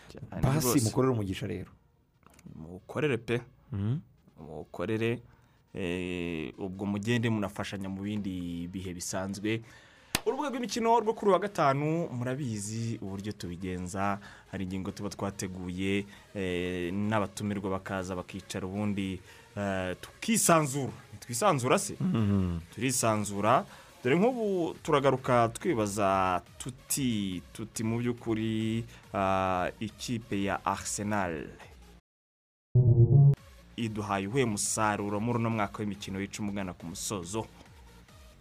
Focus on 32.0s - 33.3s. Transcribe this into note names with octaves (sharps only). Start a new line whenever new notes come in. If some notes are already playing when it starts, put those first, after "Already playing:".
B2
A#2
A#2
C#3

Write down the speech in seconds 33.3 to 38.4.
iduhaye uhuye musaruro muri uno mwaka w'imikino w'icumi ugana ku musozo.